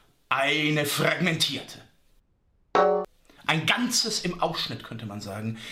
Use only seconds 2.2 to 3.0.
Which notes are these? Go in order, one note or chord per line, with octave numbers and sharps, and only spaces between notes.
F#3 G4 G#4 D5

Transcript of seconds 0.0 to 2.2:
eine fragmentierte.